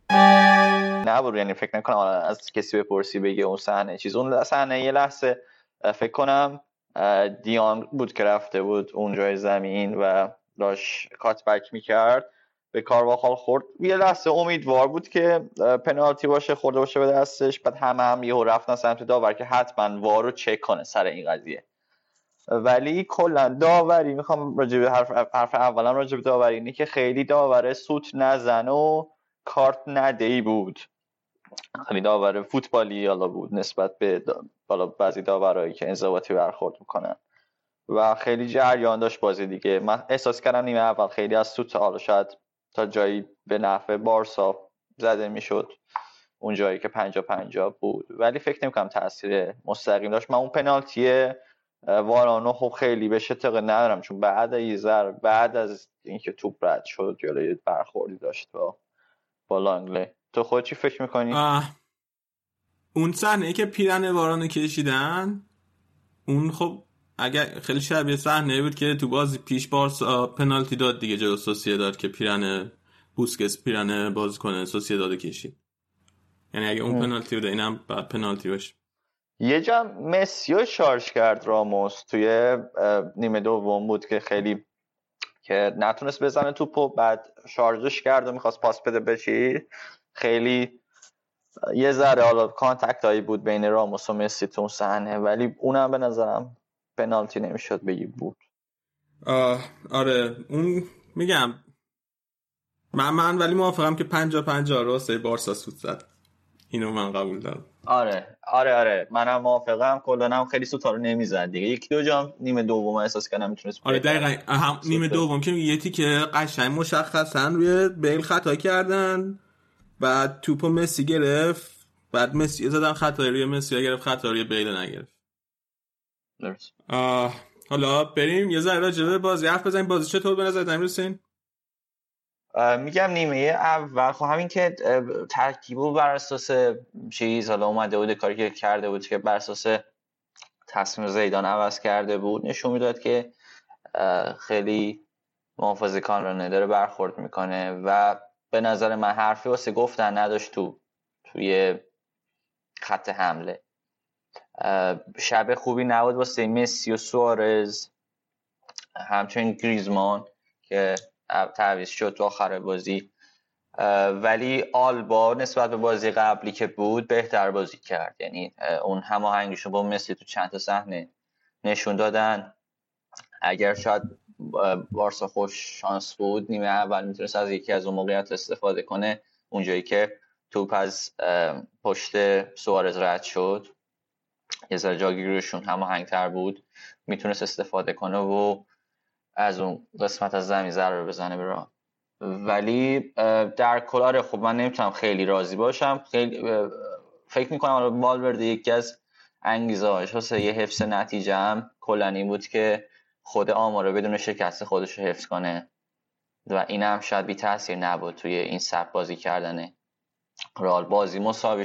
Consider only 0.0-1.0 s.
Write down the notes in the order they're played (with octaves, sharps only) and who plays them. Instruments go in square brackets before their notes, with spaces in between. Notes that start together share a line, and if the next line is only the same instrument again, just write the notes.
[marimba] G3 [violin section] G4 D5 [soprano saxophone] G#5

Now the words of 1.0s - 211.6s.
نبود یعنی فکر نکنم از کسی بپرسی بگه اون صحنه چیز اون صحنه یه لحظه فکر کنم دیان بود که رفته بود اونجای زمین و داشت کاتبک می‌کرد به کارواخال خورد یه لحظه امیدوار بود که پنالتی باشه خورده باشه به دستش بعد همه هم یهو رفتن سمت داور که حتما وار رو چک کنه سر این قضیه ولی کلا داوری می‌خوام راجع به حرف, حرف اولم راجع به داوری اینه که خیلی داور سوت نزن و کارت ندهی بود. خیلی داور فوتبالی حالا بود نسبت به بالا بعضی داورایی که انضباطی برخورد می‌کنن. و خیلی جریان داشت بازی دیگه. من احساس کردم نیمه اول خیلی از سوت حالا شاید تا جایی به نفع بارسا زده می‌شد. اون جایی که پنجا پنجا بود. ولی فکر نمی کنم تاثیر مستقیم داشت. من اون پنالتی وارانو خب خیلی بهش اعتقاد ندارم چون بعد ایزر بعد از اینکه توپ رد شد یا برخوردی داشت با با لانگله تو خود چی فکر می‌کنی؟ اون صحنه که پیرن وارانو کشیدن اون خب اگر خیلی شبیه صحنه بود که تو بازی پیش بارسا پنالتی داد دیگه جلو داد که پیرن بوسکس پیرن باز کنه داد کشید. یعنی اگه اون پنالتی بوده اینم بعد پنالتی باشه. یه جا مسیو شارژ کرد راموس توی نیمه دوم بود که خیلی که نتونست بزنه توپو بعد شارژش کرد و می‌خواست پاس بده بچی خیلی یه ذره حالا contact هایی بود بین راموس و مسی تو صحنه ولی اونم به نظرم پنالتی نمی‌شد بگی بود. آره اون میگم. من من ولی موافقم که پنجا پنجا رو بارسا سود زد. اینو من قبول دارم. آره آره آره. منم موافقم. کلا خیلی سوتا رو نمی‌زد دیگه. یکی دو جا هم نیمه دوم احساس کردم می‌تونست آره دقیقاً. هم نیمه دوم که یه که قشنگ مشخصا روی بیل خطا کردن. بعد توپو مسی گرفت. بعد مسی زدن خطا روی مسی گرفت خطا روی بیل نگرفت. حالا بریم یه ذره راجع بازی حرف بزنیم. بازی چطور به نظر امیر میگم نیمه اول. خب همین که ترکیب بر اساس چیز حالا اومده بود کاری که کرده بود که بر اساس تصمیم زیدان عوض کرده بود نشون می‌داد که خیلی محافظه کان رو نداره برخورد می‌کنه. و به نظر من حرفی واسه گفتن نداشت تو توی خط حمله. شب خوبی نبود واسه مسی و سوارز. همچنین گریزمان که تعویض شد تو آخر بازی. ولی آلبا نسبت به بازی قبلی که بود بهتر بازی کرد. یعنی اون هماهنگیشون با مسی تو چند تا صحنه نشون دادن. اگر شاید بارسا خوش شانس بود نیمه اول می‌تونست از یکی از اون موقعیت استفاده کنه. اونجایی که توپ از پشت سوارز رد شد. یه ذره جاگیریشون هماهنگتر بود. می‌تونست استفاده کنه و از اون قسمت از زمین ضربه بزنه برا ولی در کلار خب من نمی‌تونم خیلی راضی باشم. خیلی فکر می‌کنم بال برده یکی از انگیزه هاش واسه یه حفظ نتیجه هم کلنی بود که خود آمارو بدون شکست خودش رو حفظ کنه. و این هم شاید بی تاثیر نبود توی این سب بازی کردنه رال. بازی مساوی